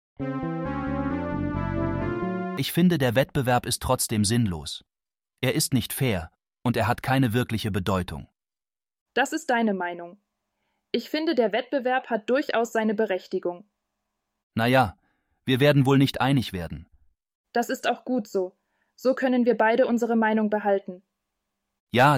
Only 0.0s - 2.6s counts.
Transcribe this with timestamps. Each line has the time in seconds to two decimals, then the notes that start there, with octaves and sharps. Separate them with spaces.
0.20 C#3 C4
0.43 E3
0.64 D2 C#4
0.87 D2
1.10 F2 D4
1.32 F#1
1.54 F#1 E4
1.77 C3
2.00 A2 F4
2.22 F#3